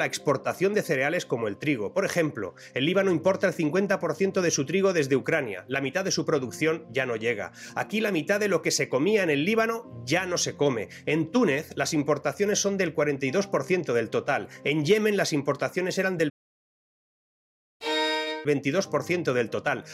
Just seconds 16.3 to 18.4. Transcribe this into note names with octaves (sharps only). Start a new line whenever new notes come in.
D#4 A#4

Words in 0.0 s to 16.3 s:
exportación de cereales como el trigo. Por ejemplo, el Líbano importa el 50% de su trigo desde Ucrania, la mitad de su producción ya no llega. Aquí la mitad de lo que se comía en el Líbano ya no se come. En Túnez las importaciones son del 42% del total. En Yemen las importaciones eran del